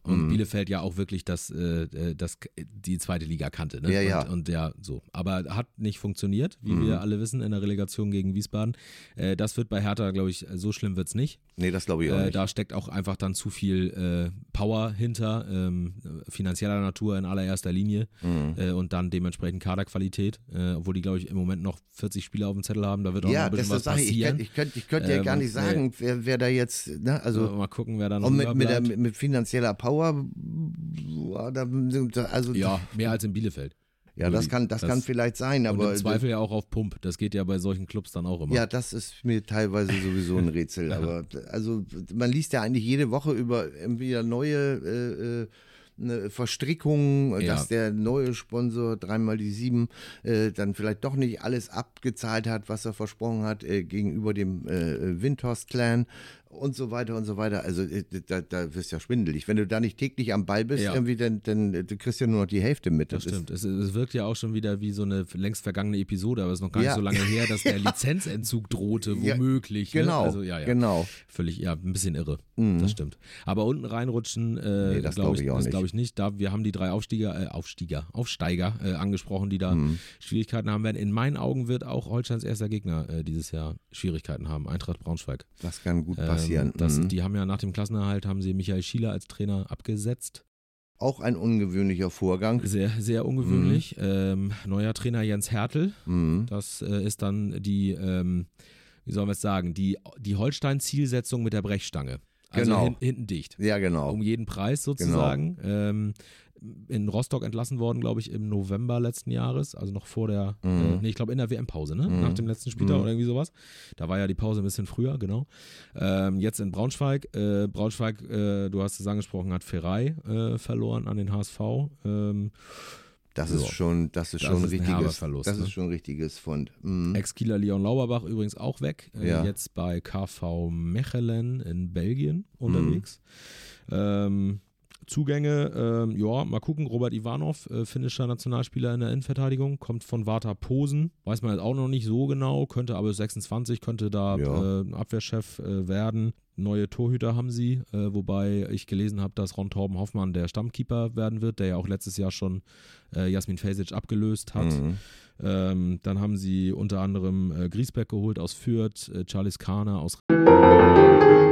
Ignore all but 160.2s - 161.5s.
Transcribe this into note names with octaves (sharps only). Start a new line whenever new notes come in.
E3
F2 A#4
F2
A4
F2
D#3 G4
D#3
G#4
D#3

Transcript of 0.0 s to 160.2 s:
Und Mhm. Bielefeld ja auch wirklich das, äh, das, die zweite Liga kannte. Ne? Ja, ja. Und, und ja, so. Aber hat nicht funktioniert, wie Mhm. wir alle wissen, in der Relegation gegen Wiesbaden. Äh, das wird bei Hertha, glaube ich, so schlimm wird's nicht. Nee, das glaube ich auch Äh, nicht. da steckt auch einfach dann zu viel äh, Power hinter, ähm, finanzieller Natur in allererster Linie Mhm. äh, und dann dementsprechend Kaderqualität, äh, obwohl die, glaube ich, im Moment noch 40 Spieler auf dem Zettel haben. Da wird auch noch Ja, ein bisschen das, was das sage ich. Ich passieren. könnte ich könnt, ich könnt ja Ähm, gar nicht sagen, wer, wer da jetzt, ne, also, mal gucken, wer da noch und mit, mit, der, mit, finanzieller Power, also Ja, mehr als in Bielefeld. ja, das kann, das, kann vielleicht sein, Und aber im Zweifel ja auch auf Pump. Das geht ja bei solchen Clubs dann auch immer. ja, das ist mir teilweise sowieso ein Rätsel. aber also man liest ja eigentlich jede Woche über irgendwie wieder neue äh, äh, eine Verstrickung, Ja. dass der neue Sponsor dreimal die sieben äh, dann vielleicht doch nicht alles abgezahlt hat, was er versprochen hat äh, gegenüber dem äh, Windhorst-Clan und so weiter und so weiter. Also äh, da, da wirst du ja schwindelig. Wenn du da nicht täglich am Ball bist, Ja. irgendwie, dann, dann äh, du kriegst ja nur noch die Hälfte mit. Das ist- stimmt. Es, es wirkt ja auch schon wieder wie so eine längst vergangene Episode, aber es ist noch gar Ja. nicht so lange her, dass der Lizenzentzug drohte, womöglich. genau, Ne? Also, ja, ja. genau. Völlig, ja, ein bisschen irre. Das stimmt. Aber unten reinrutschen, äh, Nee, das glaube glaub ich, auch das nicht. glaube ich nicht. Da, wir haben die drei Aufstieger, äh, Aufstieger, Aufsteiger äh, angesprochen, die da Schwierigkeiten haben werden. In meinen Augen wird auch Holsteins erster Gegner äh, dieses Jahr Schwierigkeiten haben. Eintracht Braunschweig. Das kann gut passieren. Ähm, das, Mhm. Die haben ja nach dem Klassenerhalt haben sie Michael Schieler als Trainer abgesetzt. Auch ein ungewöhnlicher Vorgang. Sehr, sehr ungewöhnlich. Ähm, neuer Trainer Jens Hertel. Mhm. Das äh, ist dann die, ähm, wie sollen wir es sagen, die, die Holstein-Zielsetzung mit der Brechstange. Also Genau. hin, hinten dicht. Ja, genau. Um jeden Preis sozusagen. Ähm, in Rostock entlassen worden, glaube ich, im November letzten Jahres. Also noch vor der, Mhm. äh, nee, ich glaube in der WM-Pause, ne? Nach dem letzten Spieltag oder irgendwie sowas. Da war ja die Pause ein bisschen früher, genau. Ähm, jetzt in Braunschweig. Äh, Braunschweig, äh, du hast es angesprochen, hat Ferrei äh, verloren an den HSV. Ähm, Das So. ist schon, das ist Das schon ein ist ein richtiges, Verlust, das ne? ist schon ein richtiges Fund. Mhm. Ex-Kieler Leon Lauberbach übrigens auch weg. Äh, Ja. Jetzt bei KV Mechelen in Belgien unterwegs. Ähm, Zugänge, ähm, ja, mal gucken. Robert Ivanov, äh, finnischer Nationalspieler in der Innenverteidigung, kommt von Warta Posen. Weiß man jetzt auch noch nicht so genau, könnte aber 26, könnte da Ja. äh, Abwehrchef äh, werden. Neue Torhüter haben sie, äh, wobei ich gelesen habe, dass Ron Torben Hoffmann der Stammkeeper werden wird, der ja auch letztes Jahr schon äh, Jasmin Fesic abgelöst hat. Mhm. Ähm, dann haben sie unter anderem äh, Griesbeck geholt aus Fürth, äh, Charles Kahner aus